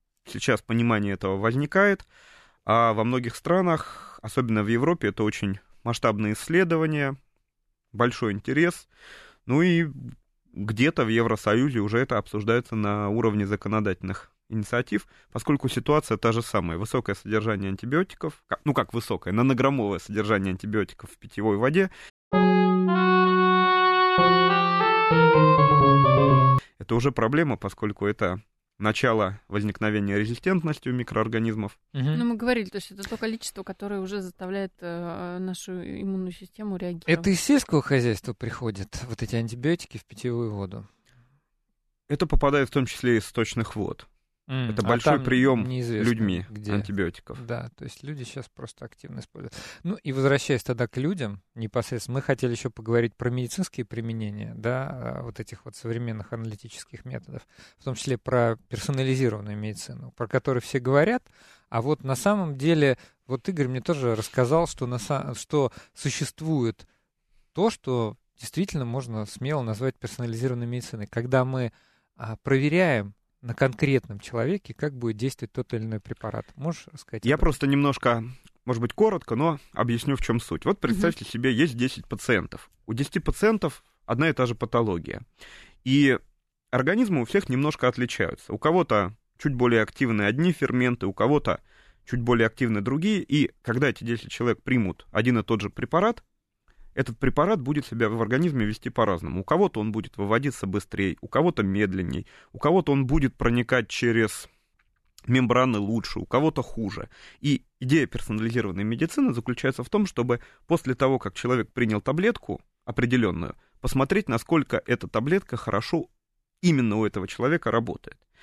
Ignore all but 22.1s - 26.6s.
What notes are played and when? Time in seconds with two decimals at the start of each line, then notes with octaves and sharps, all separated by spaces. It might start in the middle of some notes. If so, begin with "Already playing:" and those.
22.33 F#3 G#4
22.88 F4
22.95 F#4
23.26 F#4
24.18 F3 F#4
24.49 G4
24.80 A4
25.11 E3 A#4
25.34 D#3 C5
25.58 D3 C#5
25.71 D3
25.81 C#3 C#5
26.04 C3 D5
26.17 C#3 C5
26.28 C3 C#5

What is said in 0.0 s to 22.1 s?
сейчас понимание этого возникает. А во многих странах, особенно в Европе, это очень масштабные исследования, большой интерес. Ну и где-то в Евросоюзе уже это обсуждается на уровне законодательных инициатив, поскольку ситуация та же самая. Высокое содержание антибиотиков, ну как высокое, нанограммовое содержание антибиотиков в питьевой воде,